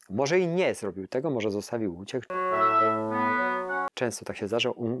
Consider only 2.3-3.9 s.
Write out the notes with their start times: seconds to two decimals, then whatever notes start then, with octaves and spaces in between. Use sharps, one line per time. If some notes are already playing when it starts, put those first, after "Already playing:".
Already playing: F#3
2.51 A2 E5
2.80 A2
3.10 B3
3.38 F#3
3.68 C#4 F#5